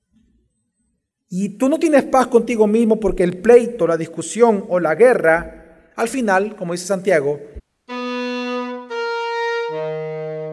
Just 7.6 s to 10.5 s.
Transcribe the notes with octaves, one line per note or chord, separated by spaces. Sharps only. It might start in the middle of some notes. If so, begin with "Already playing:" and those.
B3
A#4
D#3